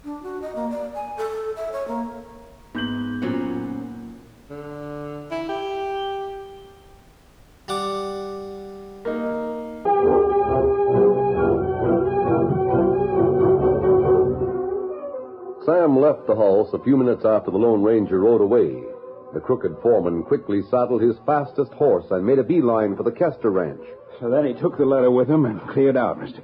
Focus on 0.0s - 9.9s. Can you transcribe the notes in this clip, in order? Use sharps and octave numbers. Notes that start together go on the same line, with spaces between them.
D4
F#4
D#5
A#3
D5
G#5
A4
E5
C#5
A#3
G#2 B3 G6 F#7
F#2 A#2 F#3 C4 C#4 F#5
D3
E4
G4
G3 F#5 D6
A#3 D#4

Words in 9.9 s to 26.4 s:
Sam left the house a few minutes after the Lone Ranger rode away. The crooked foreman quickly saddled his fastest horse and made a beeline for the Kester ranch. So then he took the letter with him and cleared out, Mr.